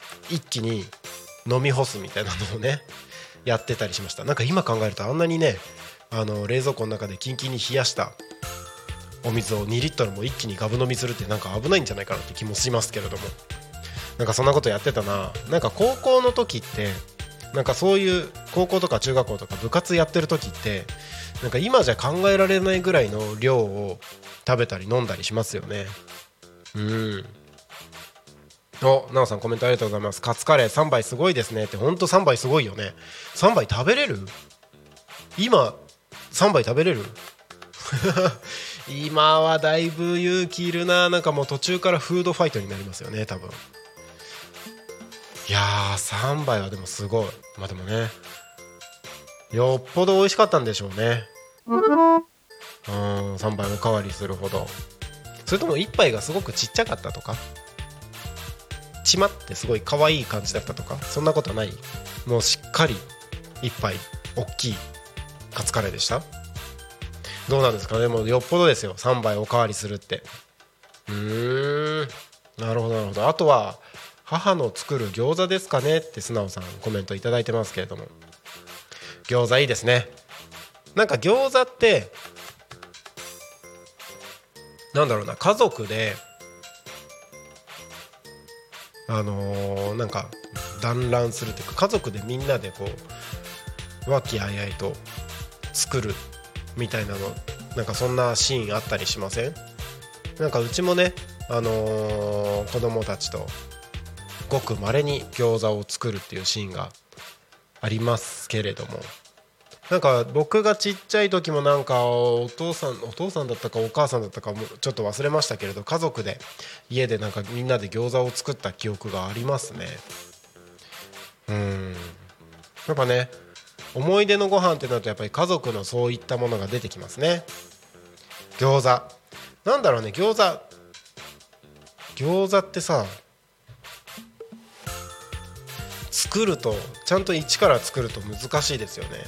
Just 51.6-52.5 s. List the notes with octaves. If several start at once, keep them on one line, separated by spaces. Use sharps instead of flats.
A#3
F#4
A4
D4
E4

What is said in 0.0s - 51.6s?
一気に飲み干すみたいなのをねやってたりしました。なんか今考えるとあんなにねあの冷蔵庫の中でキンキンに冷やした お水を2リットルも一気にガブ飲みするってなんか危ないんじゃないかなって気もしますけれども。なんかそんなことやってたな。なんか高校の時ってなんかそういう高校とか中学校とか部活やってる時ってなんか今じゃ考えられないぐらいの量を食べたり飲んだりしますよね。うん。おなおさんコメントありがとうございます。カツカレー3杯すごいですねってほんと3杯すごいよね。3杯食べれる？今 3杯食べれる？今はだいぶ勇気いるな。なんかもう途中からフードファイトになりますよね多分。いやー3杯はでもすごい。まあでもね。よっぽど美味しかったんでしょうね。